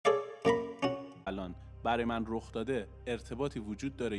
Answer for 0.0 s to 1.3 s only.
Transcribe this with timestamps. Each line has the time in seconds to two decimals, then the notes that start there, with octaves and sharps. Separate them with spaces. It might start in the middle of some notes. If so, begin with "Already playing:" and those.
0.05 G#4 A4 C#5 D5 F5
0.45 F#2 A#3 A#5 B5
0.83 C#4 F#4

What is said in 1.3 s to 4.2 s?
الان برای من رخ داده ارتباطی وجود داره